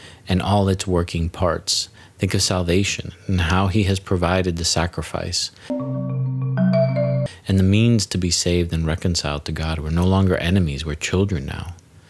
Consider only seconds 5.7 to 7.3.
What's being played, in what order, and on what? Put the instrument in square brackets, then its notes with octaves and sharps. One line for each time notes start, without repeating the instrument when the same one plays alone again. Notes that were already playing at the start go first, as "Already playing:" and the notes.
Already playing: [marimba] C4 D5
C3
F#3
C3
C4
C3
F#3
C3 E5
C4
D5
C3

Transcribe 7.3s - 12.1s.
and the means to be saved and reconciled to God. We're no longer enemies, we're children now.